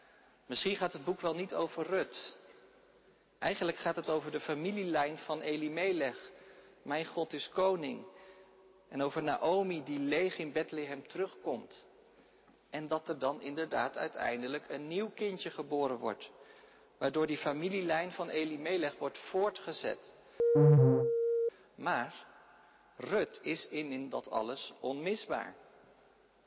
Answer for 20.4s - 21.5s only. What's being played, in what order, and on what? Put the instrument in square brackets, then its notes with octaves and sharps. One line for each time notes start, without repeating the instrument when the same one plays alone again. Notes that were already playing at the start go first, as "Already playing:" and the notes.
Already playing: [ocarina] A#4
[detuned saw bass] D3
[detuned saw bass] C3 [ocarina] A#4